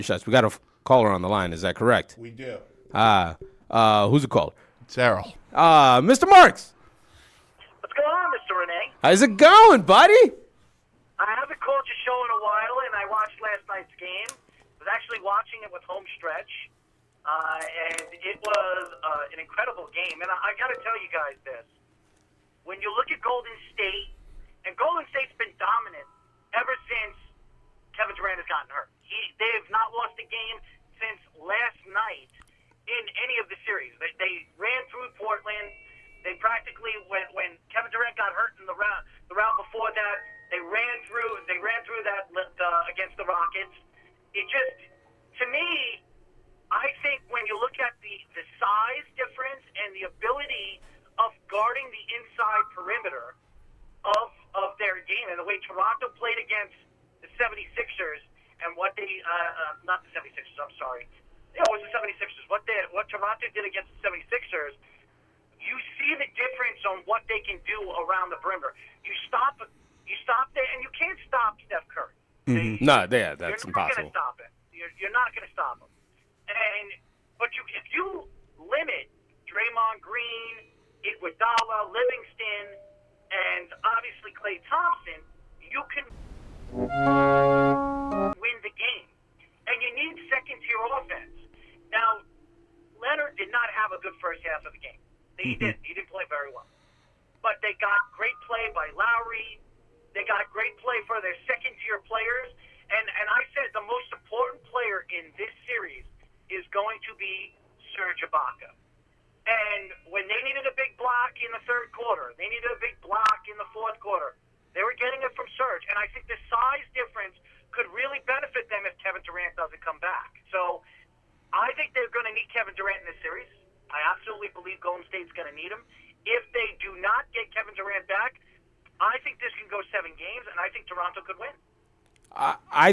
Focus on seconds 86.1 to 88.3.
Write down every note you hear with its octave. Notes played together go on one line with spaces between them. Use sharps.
G2 B2
C#3 F5
C#4
G3 D#5